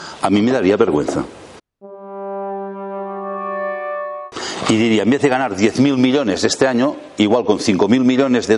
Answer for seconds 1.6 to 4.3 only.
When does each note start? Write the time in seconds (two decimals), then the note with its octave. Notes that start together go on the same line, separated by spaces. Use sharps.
1.84 G3
2.98 F#4 D5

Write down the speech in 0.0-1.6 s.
a mí me daría vergüenza.